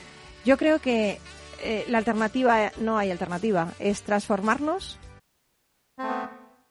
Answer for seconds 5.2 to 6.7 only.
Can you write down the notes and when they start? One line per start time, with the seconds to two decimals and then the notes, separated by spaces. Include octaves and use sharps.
5.99 C4
6.03 A3
6.08 B3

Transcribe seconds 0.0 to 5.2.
Yo creo que eh, la alternativa, no hay alternativa, es transformarnos